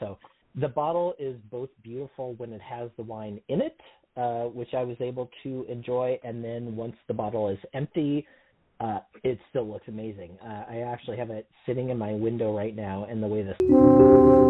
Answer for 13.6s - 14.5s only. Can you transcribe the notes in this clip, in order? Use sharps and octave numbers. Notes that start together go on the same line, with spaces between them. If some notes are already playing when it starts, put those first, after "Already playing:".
Already playing: F#4
C4 D4
D4
G4